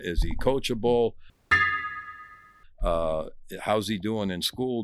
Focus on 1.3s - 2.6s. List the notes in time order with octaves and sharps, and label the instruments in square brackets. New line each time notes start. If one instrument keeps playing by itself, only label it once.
[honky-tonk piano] D#6 G#6 A6 B6 C7 F7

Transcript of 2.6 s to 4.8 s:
Uh, how's he doing in school?